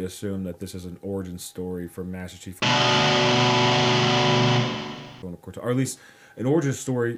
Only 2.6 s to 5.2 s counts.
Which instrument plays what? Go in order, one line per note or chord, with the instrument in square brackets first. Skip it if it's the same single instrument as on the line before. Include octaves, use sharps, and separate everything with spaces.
[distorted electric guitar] D2 B2